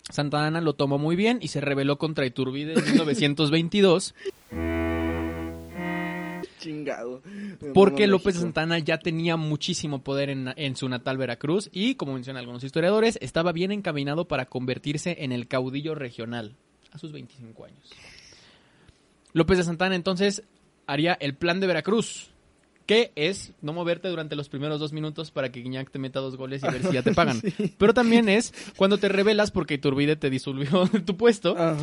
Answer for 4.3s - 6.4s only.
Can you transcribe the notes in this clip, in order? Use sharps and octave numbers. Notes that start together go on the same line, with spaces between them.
E2 E3
F3 D#4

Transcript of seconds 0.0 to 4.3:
Santa Ana lo tomó muy bien y se rebeló contra Iturbide en 1922.